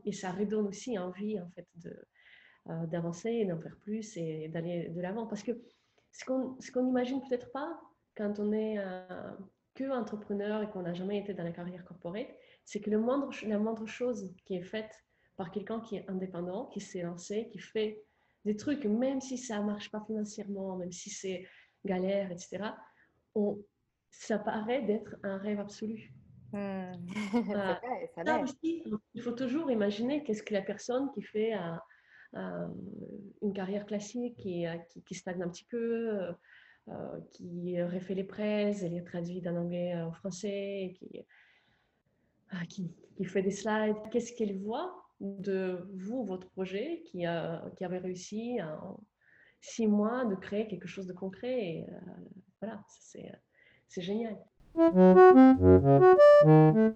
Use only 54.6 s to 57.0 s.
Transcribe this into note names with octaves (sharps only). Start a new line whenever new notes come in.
E4
F#3
F#4
C4
F#2
C#3
F#4
D5
D#3
A3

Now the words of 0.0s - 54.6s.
Et ça redonne aussi envie, en fait, d'avancer, d'en faire plus et d'aller de l'avant. Parce que ce qu'on n'imagine peut-être pas quand on est que entrepreneur et qu'on n'a jamais été dans la carrière corporate, c'est que le moindre, la moindre chose qui est faite par quelqu'un qui est indépendant, qui s'est lancé, qui fait des trucs, même si ça marche pas financièrement, même si c'est galère, etc., on, ça paraît d'être un rêve absolu. Hmm. ça aussi, il faut toujours imaginer qu'est-ce que la personne qui fait une carrière classique, qui, qui, qui, stagne un petit peu, euh, qui refait les presses, elle les traduit d'un anglais en français, qui, qui, qui fait des slides. Qu'est-ce qu'elle voit de vous, votre projet, qui, a, qui avait réussi en six mois de créer quelque chose de concret. Et, euh, voilà, c'est, génial.